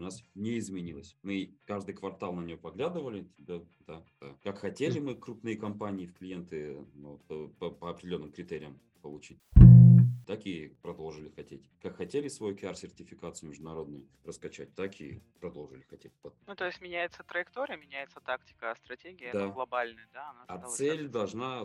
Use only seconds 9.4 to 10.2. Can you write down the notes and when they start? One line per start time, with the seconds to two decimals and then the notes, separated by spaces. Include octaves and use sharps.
9.56 B2 F3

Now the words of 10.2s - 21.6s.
так и продолжили хотеть. Как хотели свою QR-сертификацию международную раскачать, так и продолжили хотеть. Ну, то есть меняется траектория, меняется тактика, а стратегия да. глобальная, да? Она а цель должна